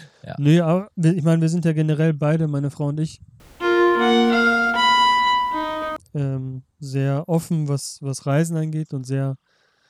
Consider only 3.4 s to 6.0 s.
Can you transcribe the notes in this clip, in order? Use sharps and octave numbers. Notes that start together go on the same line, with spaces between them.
F4 A#4
A#3 F#5
F5
B5
D#4